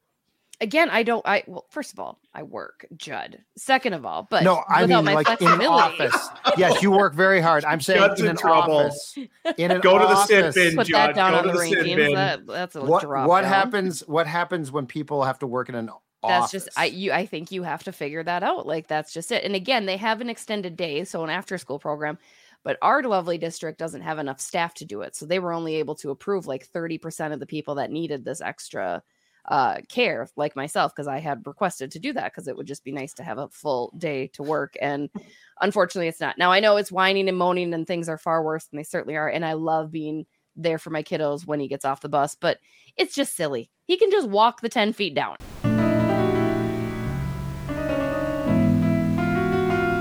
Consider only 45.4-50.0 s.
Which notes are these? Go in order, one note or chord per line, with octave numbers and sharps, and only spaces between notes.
A#2 F3 A3 D4
E4
D#4
E4
G4
F#4
E4
C#2 C#3 F#3
D4
D#4
C#4
D4
D#4
G#2 E3 G#3 B3 E4
E4
F4
F#4
F#4
F4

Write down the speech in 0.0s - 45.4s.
Again, I don't I well, first of all, I work, Judd. Second of all, but no, I mean my like in an office. yes, you work very hard. I'm saying Judd's in in an trouble. office. In an Go to the sin office. bin. Put Judd, that down go on to the the sin rankings. bin. That, that's a What drop what down. happens? What happens when people have to work in an office? that's office? just I you I think you have to figure that out. Like that's just it. And again, they have an extended day, so an after school program, but our lovely district doesn't have enough staff to do it. So they were only able to approve like 30% of the people that needed this extra uh care like myself because I had requested to do that because it would just be nice to have a full day to work and unfortunately it's not. Now I know it's whining and moaning and things are far worse than they certainly are and I love being there for my kiddos when he gets off the bus, but it's just silly. He can just walk the 10 feet down.